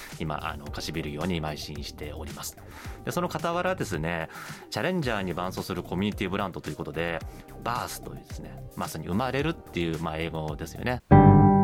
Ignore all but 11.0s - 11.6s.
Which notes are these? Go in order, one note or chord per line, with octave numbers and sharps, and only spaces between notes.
G#1 G2 D3 G3